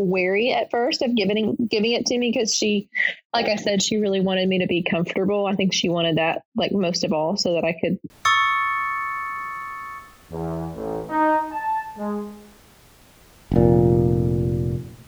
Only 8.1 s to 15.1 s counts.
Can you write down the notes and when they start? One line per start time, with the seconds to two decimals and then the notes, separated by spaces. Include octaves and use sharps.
8.25 C#6 D#6 E6 A6 C#7
10.31 E2
10.75 A1
11.09 D#4
11.52 A5
11.98 G#3
13.52 F1 A#2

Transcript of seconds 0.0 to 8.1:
wary at first of giving giving it to me because she, like I said, she really wanted me to be comfortable. I think she wanted that like most of all, so that I could